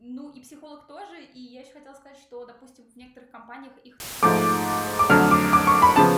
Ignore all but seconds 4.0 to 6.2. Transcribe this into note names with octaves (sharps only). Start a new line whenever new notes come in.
G#2 F3 A3 D6
D6
F2 D3 F#3 A3 F6
D6
D6
C#6
B5
C#3 F3 B3 A5